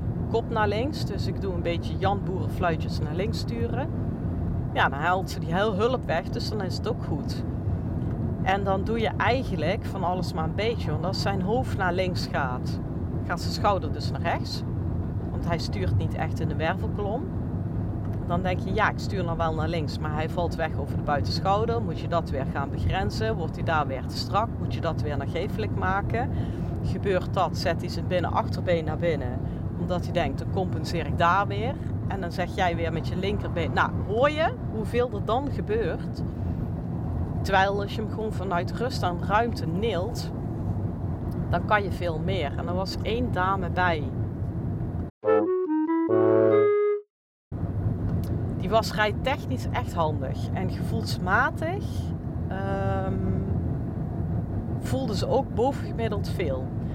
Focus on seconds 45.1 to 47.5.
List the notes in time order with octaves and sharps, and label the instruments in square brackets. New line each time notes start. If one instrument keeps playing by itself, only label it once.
[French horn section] G#2 [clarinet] A4
[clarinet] E4
F#4
D#4
E4
[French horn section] A2 [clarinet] F#4
[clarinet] G#4